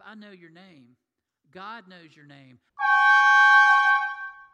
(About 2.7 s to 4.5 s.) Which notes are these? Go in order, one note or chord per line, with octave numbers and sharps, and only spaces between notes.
G5 G#5 C#6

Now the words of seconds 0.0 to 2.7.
I know your name. God knows your name.